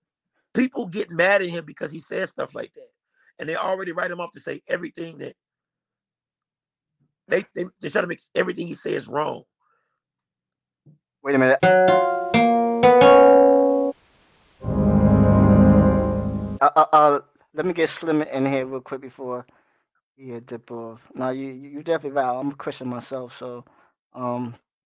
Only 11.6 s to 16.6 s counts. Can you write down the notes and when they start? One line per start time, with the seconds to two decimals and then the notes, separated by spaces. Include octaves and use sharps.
11.63 F#3
11.88 F4
12.34 A#3
12.83 B3
13.01 C#4
14.64 G#1 D2 G3 G#3 C4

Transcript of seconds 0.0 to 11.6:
people get mad at him because he says stuff like that. And they already write him off to say everything that they they, they try to make everything he says wrong. Wait a minute.